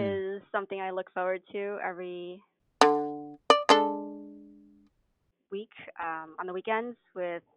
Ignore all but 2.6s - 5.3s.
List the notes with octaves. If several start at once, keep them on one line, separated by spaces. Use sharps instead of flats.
D3
D5
G#3 D4 A4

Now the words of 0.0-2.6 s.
is something I look forward to every